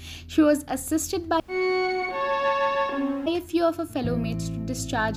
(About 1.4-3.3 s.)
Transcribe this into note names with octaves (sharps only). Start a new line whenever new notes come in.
F#4 C#7
C#5 A5
C4 C#4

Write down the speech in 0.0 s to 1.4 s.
She was assisted by